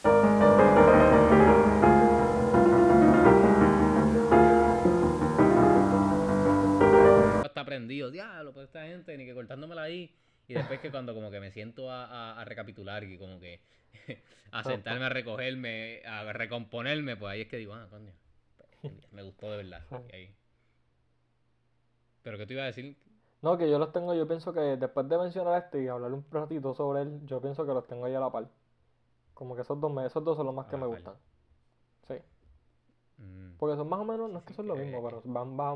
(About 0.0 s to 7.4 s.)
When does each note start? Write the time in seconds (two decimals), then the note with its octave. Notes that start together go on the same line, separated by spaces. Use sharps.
0.04 G#1 A#4 D5
0.23 G#3
0.40 G1 A#4 D5
0.58 G1 G#4 C5
0.76 D#2 A#4 D5
0.87 C5 D#5
0.93 D#2
1.00 C5 D#5
1.12 D2 A#4 D5
1.30 D2 G4
1.40 G#4
1.47 G#1 G4 A#4
1.65 G#3
1.82 D2 F4 G#4
2.00 A#3
2.19 F1
2.36 F1
2.54 C2 F4
2.66 F4
2.72 C2
2.78 F4
2.89 D2 F4
3.01 D#4
3.08 D2
3.14 F4
3.25 C2 G4 A#4
3.43 G#3
3.61 D#2
3.79 D#2
3.96 D2
4.14 A#3
4.31 D2 F4 G#4
4.49 A#3
4.68 F1
4.85 F3
5.02 D#2
5.21 D#2
5.38 C2 D#4 G4
5.50 F4
5.57 C2
5.63 F4 G#4
5.75 G2
5.92 G2
6.10 G1
6.28 G1
6.45 G2
6.63 G2
6.80 G#1 G4 A#4
6.93 G4 A#4
6.98 G#1
7.04 A#4 D5
7.16 F1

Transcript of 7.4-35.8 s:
hasta prendido, diablo, pues esta gente, ni que cortándomela ahí. Y después que cuando como que me siento a, a, recapitular y como que a sentarme a recogerme, a recomponerme, pues ahí es que digo, ah, coño, pues, me gustó de verdad. ahí. Pero ¿qué te iba a decir? No, que yo los tengo, yo pienso que después de mencionar este y hablar un ratito sobre él, yo pienso que los tengo ahí a la par. Como que esos dos, esos dos son los más que me gustan. Sí. Mm. Porque son más o menos, no es que son lo mismo, pero van más o